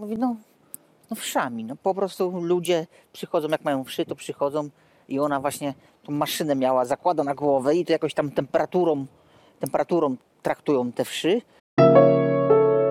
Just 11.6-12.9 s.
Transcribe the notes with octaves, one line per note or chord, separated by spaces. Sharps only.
C#3 F3 A#3 E5
C#5
A4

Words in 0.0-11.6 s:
mówi, no, no wszami, no po prostu ludzie przychodzą, jak mają wszy, to przychodzą i ona właśnie tą maszynę miała, zakłada na głowę i to jakoś tam temperaturą, temperaturą traktują te wszy,